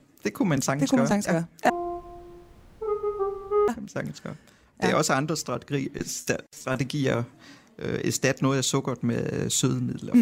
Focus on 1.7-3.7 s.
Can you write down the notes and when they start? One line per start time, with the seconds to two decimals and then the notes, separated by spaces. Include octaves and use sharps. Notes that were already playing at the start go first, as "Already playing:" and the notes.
Already playing: F4
2.82 A4
2.87 G#4
3.03 G#4
3.19 G4
3.51 G#4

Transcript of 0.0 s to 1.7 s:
Det kunne man sagtens Det kunne man sagtens gøre. Ja, Ja.